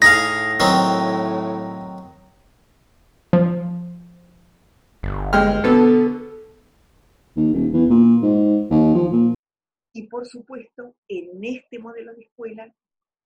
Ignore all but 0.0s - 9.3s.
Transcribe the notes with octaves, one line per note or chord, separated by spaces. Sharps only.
A2 D#4 G#4 F5 A#6
D#3 F#3 C4
F3
G1
G#3 G5 F6
B2 D3 B3 A4
D#2
D#1
E2
A#2
G#2
D#2
F3
A#2